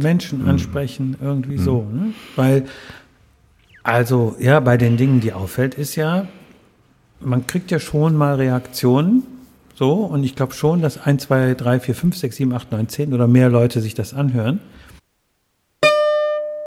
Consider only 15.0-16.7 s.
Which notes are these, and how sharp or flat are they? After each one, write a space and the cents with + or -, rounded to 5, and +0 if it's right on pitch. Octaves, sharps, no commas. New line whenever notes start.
D5 +40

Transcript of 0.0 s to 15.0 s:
Mhm. Menschen ansprechen, irgendwie so. Ne? Weil, also, ja, bei den Dingen, die auffällt, ist ja, man kriegt ja schon mal Reaktionen, so, und ich glaube schon, dass 1, 2, 3, 4, 5, 6, 7, 8, 9, 10 oder mehr Leute sich das anhören.